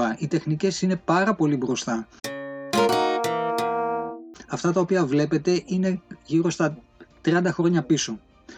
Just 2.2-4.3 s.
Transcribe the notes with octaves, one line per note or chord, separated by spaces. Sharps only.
C#3
G#3 C#4 F4 A#4
A#3 D#4 F#4
E3
E2